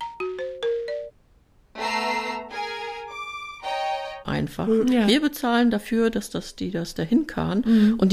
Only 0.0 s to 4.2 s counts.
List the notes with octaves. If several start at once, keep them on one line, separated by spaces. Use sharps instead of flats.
A#5
F#4
C5
A#4
D5
A3 B3 A#5 E6 C7
G#4 A#4 G#5
D6
C#5 D#5 G5 A#5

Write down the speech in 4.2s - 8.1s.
einfach. Ja. Wir bezahlen dafür, dass das, die das dahin karren. Und